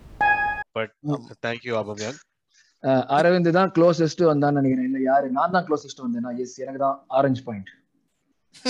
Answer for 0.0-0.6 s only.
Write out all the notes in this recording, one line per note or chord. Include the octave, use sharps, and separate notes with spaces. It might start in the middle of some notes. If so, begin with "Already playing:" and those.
G#5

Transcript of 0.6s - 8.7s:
but Mm. thank you, Aubameyang. அஹ் அரவிந்த் தான் க்ளோசஸ்ட் வந்தான்னு நினைக்கிறேன். இல்ல யாரு? நான் தான் க்ளோசஸ்ட் வந்தேனா? எஸ் எனக்கு தான் ஆரஞ்சு பாயிண்ட்